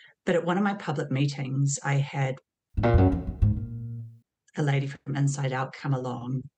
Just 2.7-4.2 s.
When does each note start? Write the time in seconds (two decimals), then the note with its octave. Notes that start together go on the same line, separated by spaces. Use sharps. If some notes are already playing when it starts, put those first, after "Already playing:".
2.77 G#2
2.83 A#2
2.94 F2
2.98 F#2
3.12 F2
3.27 F#2
3.42 G#2
3.56 A#2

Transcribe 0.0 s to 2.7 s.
But at one of my public meetings, I had